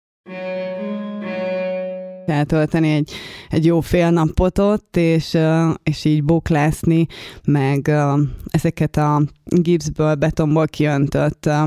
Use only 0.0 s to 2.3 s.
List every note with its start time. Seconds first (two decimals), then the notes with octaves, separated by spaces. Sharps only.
0.27 F#3
0.75 G#3
1.23 F#3